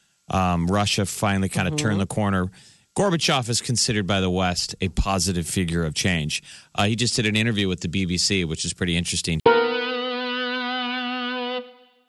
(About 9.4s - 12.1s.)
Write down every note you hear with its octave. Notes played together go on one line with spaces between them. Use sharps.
B3 A#4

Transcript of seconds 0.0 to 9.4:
um, Russia finally kind of turned the Mm-hmm. corner? Gorbachev is considered by the West a positive figure of change. Uh, he just did an interview with the BBC, which is pretty interesting.